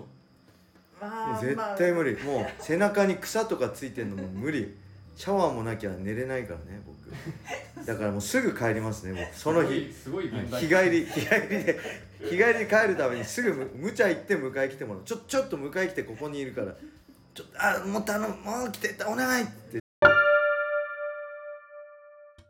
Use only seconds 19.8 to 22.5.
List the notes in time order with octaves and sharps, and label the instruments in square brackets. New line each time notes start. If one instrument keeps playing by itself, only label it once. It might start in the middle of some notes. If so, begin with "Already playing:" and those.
[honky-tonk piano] D5 F6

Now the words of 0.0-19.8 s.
まあ絶対無理。もう背中に草とかついてんのも無理。シャワーもなきゃ寝れないからね僕。だからもうすぐ帰りますね僕。その日。すごいすごい現代日帰り日帰りで日帰りで帰るためにすぐむ無茶行って迎え来てもらう。ちょちょっと迎え来てここにいるからちょっとあもう頼むもう来てお願いって。